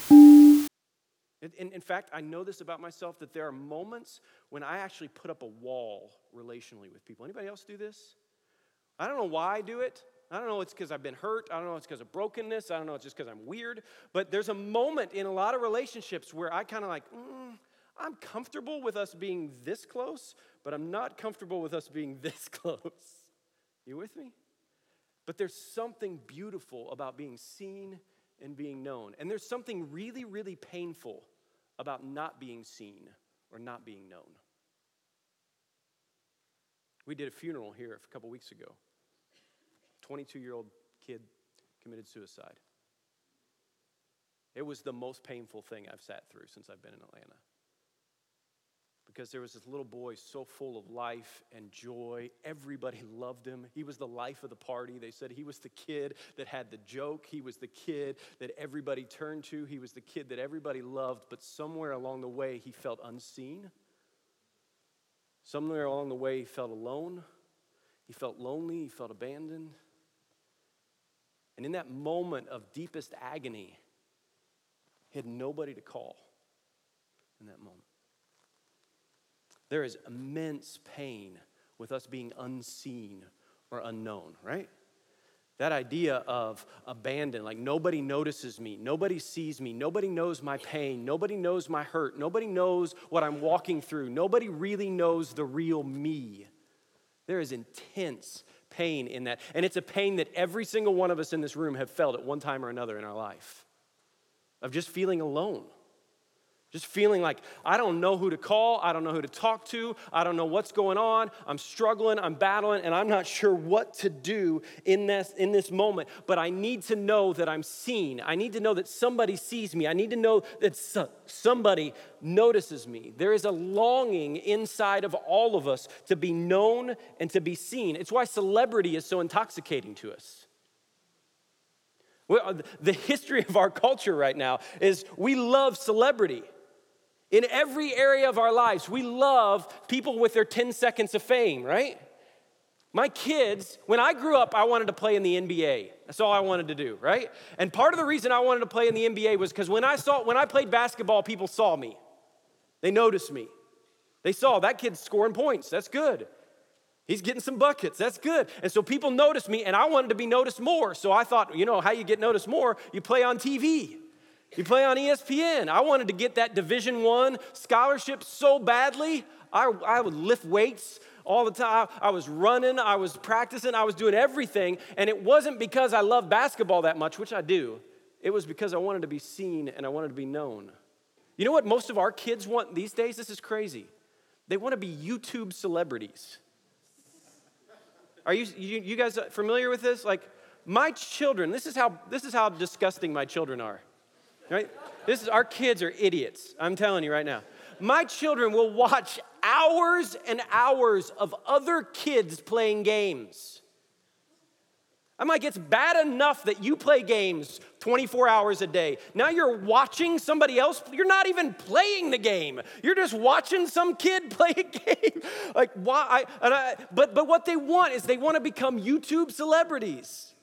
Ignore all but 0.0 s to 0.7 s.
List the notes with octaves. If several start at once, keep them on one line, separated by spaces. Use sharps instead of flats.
D4